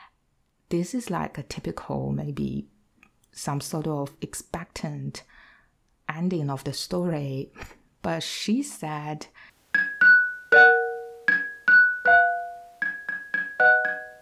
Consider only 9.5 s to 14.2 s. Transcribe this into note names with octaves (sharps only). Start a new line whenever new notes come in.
G#6
F#6
A#4 D5 F#5 F#6
G#6
F#6
B4 F5 F#6
G#6
G#6
G#6
B4 D#5 F#5 F#6
G#6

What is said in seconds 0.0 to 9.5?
This is like a typical, maybe some sort of expectant ending of the story. But she said,